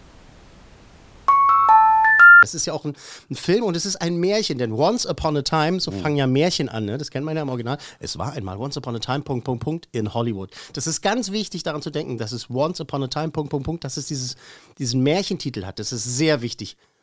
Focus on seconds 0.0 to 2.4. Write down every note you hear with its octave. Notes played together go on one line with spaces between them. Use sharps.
C#6
E6
A5
A6
F6